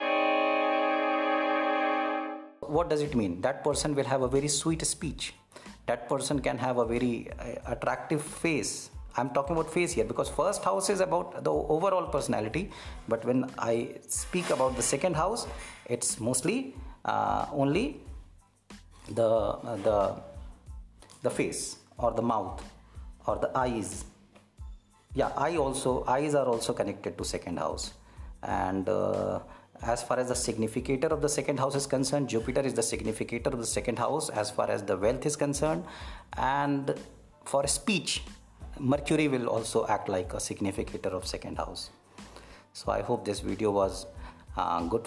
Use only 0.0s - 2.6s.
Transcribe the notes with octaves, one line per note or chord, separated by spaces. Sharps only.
C4 D#4 G#4 C#5 D5